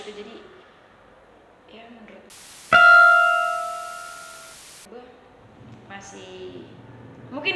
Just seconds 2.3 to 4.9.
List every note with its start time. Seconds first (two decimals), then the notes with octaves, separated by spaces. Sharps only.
2.73 E5 F5